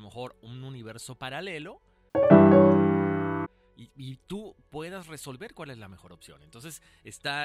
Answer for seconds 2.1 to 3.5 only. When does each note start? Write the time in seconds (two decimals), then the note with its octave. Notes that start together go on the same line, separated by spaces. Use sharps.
2.15 C#5
2.23 D5
2.30 G2 E3 G3 E5
2.51 C#5